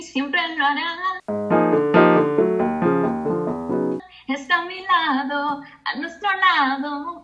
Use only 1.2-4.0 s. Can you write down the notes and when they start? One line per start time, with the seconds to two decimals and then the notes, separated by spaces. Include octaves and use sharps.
1.28 G#2
1.50 F3 A#3 D#4 G#4
1.72 D3
1.94 F3 A#3 D#4 G4
2.16 D3
2.38 F#3 A3
2.59 D#2
2.82 C#3 F3
3.03 D#2
3.25 D3 F3
3.47 E2
3.69 C#3 F#3 B3 D#4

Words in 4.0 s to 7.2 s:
Está a mi lado, a nuestro lado.